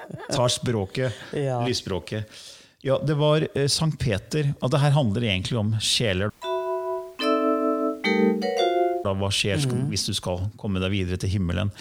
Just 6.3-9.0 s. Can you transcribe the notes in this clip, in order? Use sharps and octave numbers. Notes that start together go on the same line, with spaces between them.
F#4 E5 B5
C4 D#4 A4 D5 E5 E6
G3 A3 D#4 G4 A4 A#4
A#4 B4 C#5 F#5
F4 F#4 C5 F5